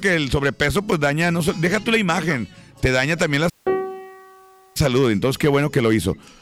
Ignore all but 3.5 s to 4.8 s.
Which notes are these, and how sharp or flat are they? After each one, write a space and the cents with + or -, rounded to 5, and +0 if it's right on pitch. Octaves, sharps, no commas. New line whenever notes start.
F#4 +45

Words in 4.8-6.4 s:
salud. Entonces qué bueno que lo hizo.